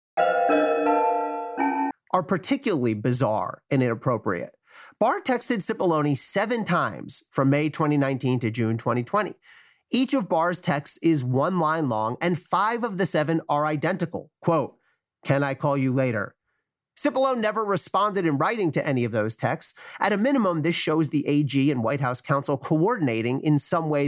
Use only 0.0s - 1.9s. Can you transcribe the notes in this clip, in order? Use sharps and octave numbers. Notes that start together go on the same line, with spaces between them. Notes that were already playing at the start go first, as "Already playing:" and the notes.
B4 C5 D#5 F5 G5
D4 A#4 C#5 D#5
B4 F5 A5
C#4 E4 G#5 A5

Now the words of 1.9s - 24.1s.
are particularly bizarre and inappropriate. Barr texted Cipollone seven times from May 2019 to June 2020. Each of Barr's texts is one line long, and five of the seven are identical. Quote, Can I call you later? Cipollone never responded in writing to any of those texts. At a minimum, this shows the AG and White House counsel coordinating in some way